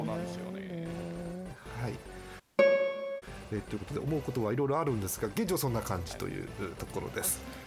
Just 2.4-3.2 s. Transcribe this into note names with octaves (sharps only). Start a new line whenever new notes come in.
C#5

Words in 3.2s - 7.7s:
えー、ということで思うことはいろいろあるんですが現状そんな感じというところです。